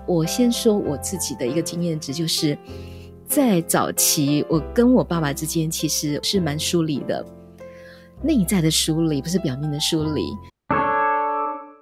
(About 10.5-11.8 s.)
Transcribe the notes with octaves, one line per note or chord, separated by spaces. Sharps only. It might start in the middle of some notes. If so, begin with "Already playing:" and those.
D4 A4 C#5